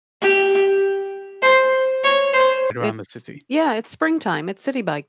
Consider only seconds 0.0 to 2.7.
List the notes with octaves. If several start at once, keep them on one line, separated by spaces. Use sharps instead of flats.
G4
C5
C#5
C5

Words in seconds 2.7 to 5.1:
it's, around it's, the city. Yeah, it's springtime. It's city bike